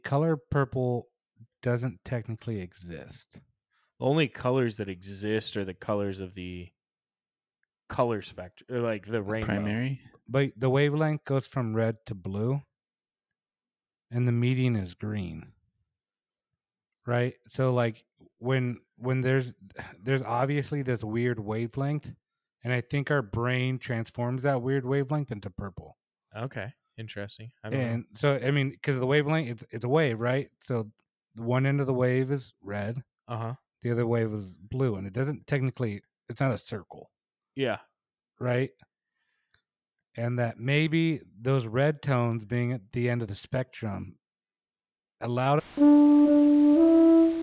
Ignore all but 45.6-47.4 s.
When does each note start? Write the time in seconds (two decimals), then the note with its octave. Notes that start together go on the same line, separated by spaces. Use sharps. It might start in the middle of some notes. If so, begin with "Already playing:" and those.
45.79 D4
46.27 D4
46.76 E4